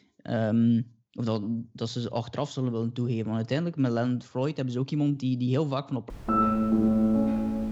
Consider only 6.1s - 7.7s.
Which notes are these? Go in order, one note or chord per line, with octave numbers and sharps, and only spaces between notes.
A2 E6
A2
C#4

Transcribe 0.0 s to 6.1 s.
um, of dat, dat ze achteraf zullen willen toegeven. Want uiteindelijk met Leonard Floyd hebben ze ook iemand die, die heel vaak van op